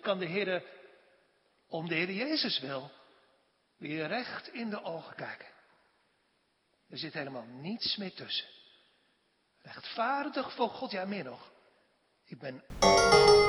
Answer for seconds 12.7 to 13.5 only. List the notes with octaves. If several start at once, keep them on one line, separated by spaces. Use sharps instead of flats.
G2 C#5
A#4
D#3 G#4
G#4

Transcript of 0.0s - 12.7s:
kan de Heer, om de Heer Jezus wil, weer recht in de ogen kijken. Er zit helemaal niets meer tussen. Rechtvaardig voor God, ja meer nog. Ik ben